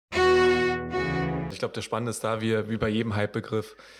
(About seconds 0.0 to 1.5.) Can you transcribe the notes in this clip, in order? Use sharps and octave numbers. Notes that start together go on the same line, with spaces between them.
E2 B2 F#4
D2 C#3 E3 F#4